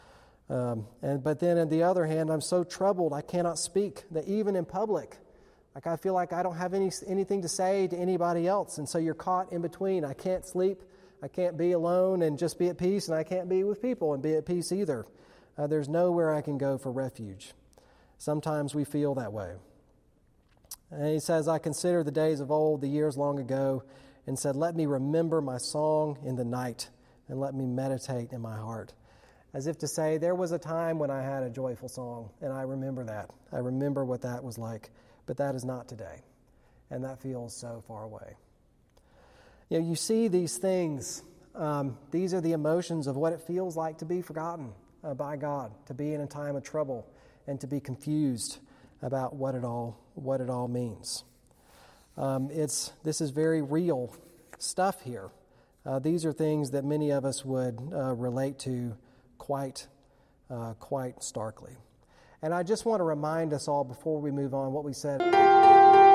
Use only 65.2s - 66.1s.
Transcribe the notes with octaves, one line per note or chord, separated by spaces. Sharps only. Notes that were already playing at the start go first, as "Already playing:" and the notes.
Already playing: F4
G4
G4
G4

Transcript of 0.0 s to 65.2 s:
Um, and, but then on the other hand, I'm so troubled I cannot speak, that even in public, like I feel like I don't have any, anything to say to anybody else. And so you're caught in between. I can't sleep, I can't be alone and just be at peace, and I can't be with people and be at peace either. Uh, there's nowhere I can go for refuge. Sometimes we feel that way. And he says, I consider the days of old, the years long ago, and said, Let me remember my song in the night, and let me meditate in my heart as if to say, There was a time when I had a joyful song, and I remember that. I remember what that was like, but that is not today. And that feels so far away. You know, you see these things, um, these are the emotions of what it feels like to be forgotten uh, by God, to be in a time of trouble, and to be confused about what it all, what it all means. Um, it's, this is very real stuff here. Uh, these are things that many of us would uh, relate to quite, uh, quite starkly. And I just want to remind us all before we move on what we said